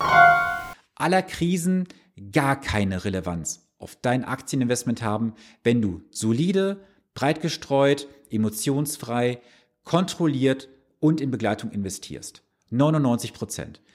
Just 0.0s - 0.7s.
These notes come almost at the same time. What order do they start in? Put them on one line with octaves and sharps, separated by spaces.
C#6 C6 F#5 F5